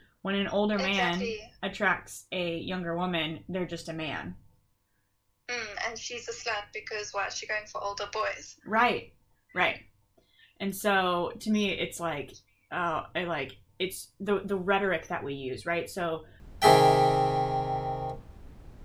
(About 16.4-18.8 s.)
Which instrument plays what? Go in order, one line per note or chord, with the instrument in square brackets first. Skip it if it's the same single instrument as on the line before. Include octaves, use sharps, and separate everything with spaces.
[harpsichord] C3 D#3 G#4 E5 G5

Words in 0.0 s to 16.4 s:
when an older man Exactly. attracts a younger woman they're just a man Mm, and she's a slut because why is she going for older boys? right right and so to me it's like uh like it's the the rhetoric that we use right so